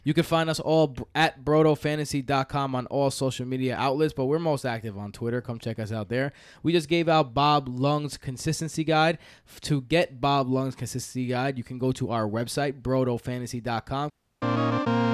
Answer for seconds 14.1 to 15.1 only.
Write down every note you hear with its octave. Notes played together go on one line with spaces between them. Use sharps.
A#2 C4 D4
C#4 D#4
C4 D4
A#2 A#3 C4